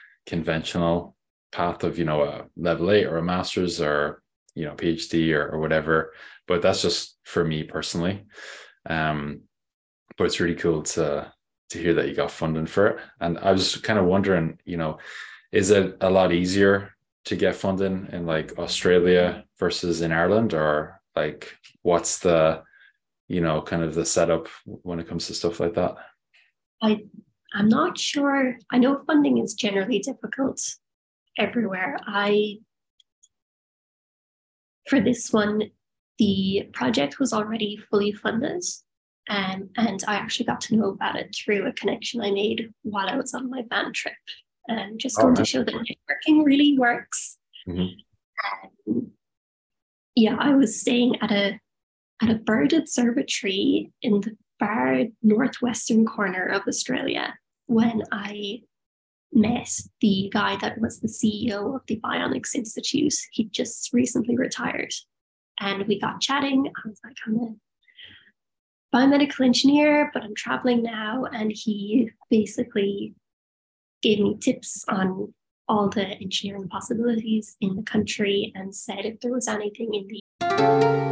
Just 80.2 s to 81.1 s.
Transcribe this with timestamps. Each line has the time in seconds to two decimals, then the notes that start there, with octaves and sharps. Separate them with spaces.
80.41 F4
80.50 G4
80.58 C#3 A4
80.81 A#4